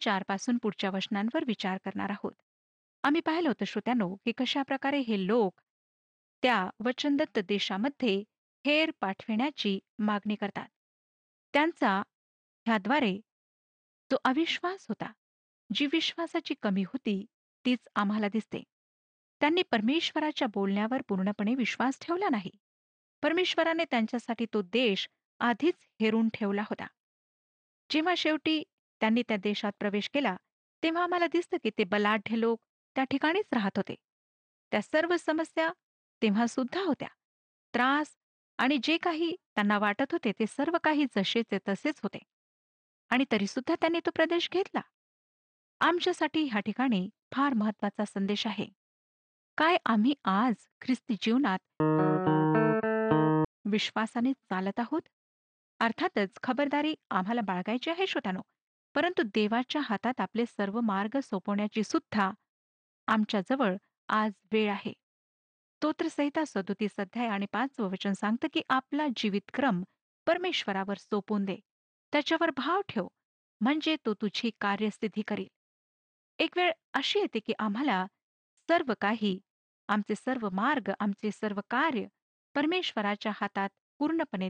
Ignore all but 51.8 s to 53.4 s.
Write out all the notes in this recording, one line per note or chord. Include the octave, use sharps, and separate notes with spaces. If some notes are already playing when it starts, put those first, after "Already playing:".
Already playing: D#3
F#3
D#3
A3
A3
D#3